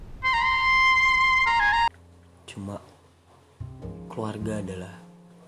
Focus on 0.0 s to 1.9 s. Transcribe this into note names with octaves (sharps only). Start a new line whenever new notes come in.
C6
A#5
C6
A#5
G#5
A#5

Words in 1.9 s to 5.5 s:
Cuma keluarga adalah